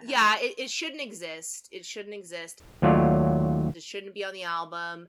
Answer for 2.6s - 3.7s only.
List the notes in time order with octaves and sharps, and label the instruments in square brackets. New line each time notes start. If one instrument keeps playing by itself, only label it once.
[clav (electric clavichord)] D#2 F#3 A3 F4 C#5 D5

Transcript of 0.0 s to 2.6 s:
yeah, it, it shouldn't exist. It shouldn't exist.